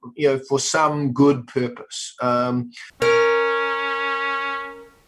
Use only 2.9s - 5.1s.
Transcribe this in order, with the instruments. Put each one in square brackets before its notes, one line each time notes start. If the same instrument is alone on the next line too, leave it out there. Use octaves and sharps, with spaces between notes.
[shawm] C#4 [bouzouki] A#4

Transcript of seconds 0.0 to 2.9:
you know for some good purpose. Um,